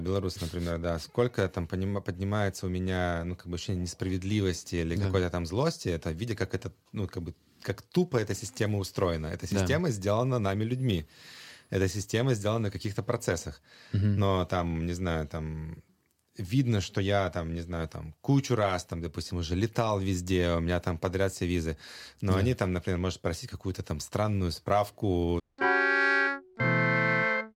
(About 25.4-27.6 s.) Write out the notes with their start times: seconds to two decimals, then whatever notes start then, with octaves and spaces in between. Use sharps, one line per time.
25.61 C#4 F#4 G4 F#5 B5
26.60 B2 E3 A3 C5